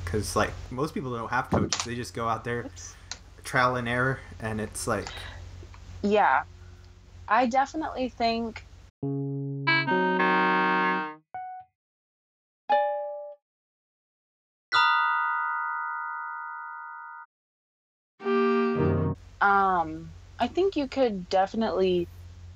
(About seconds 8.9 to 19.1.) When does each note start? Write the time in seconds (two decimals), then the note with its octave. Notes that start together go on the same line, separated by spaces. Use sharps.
9.03 C#3
9.67 E4
9.87 F#3 C4 D#4
10.19 D#3
11.34 F#5
12.69 D5 G#5
14.72 A#5 B5 D#6 F6 F#6 B6
18.22 A#3 G4
18.76 F#2 C3 D#3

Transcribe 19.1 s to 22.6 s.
um, I think you could definitely